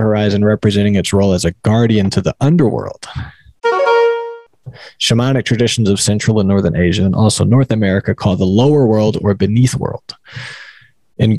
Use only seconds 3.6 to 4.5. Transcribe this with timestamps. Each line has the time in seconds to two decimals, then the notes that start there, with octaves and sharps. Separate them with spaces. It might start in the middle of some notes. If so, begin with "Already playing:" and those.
3.64 A#4
3.71 F#4
3.78 C#5
3.85 A#4